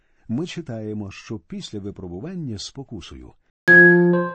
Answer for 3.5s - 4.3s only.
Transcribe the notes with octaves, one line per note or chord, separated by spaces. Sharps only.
F3 G#6
C5